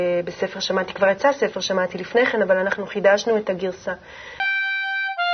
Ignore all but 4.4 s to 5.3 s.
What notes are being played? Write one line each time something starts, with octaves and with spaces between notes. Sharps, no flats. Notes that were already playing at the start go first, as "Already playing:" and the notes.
Already playing: G5
F5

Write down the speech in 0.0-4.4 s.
בספר שמעתי. כבר יצא ספר שמעתי לפני כן, אבל אנחנו חידשנו את הגרסה.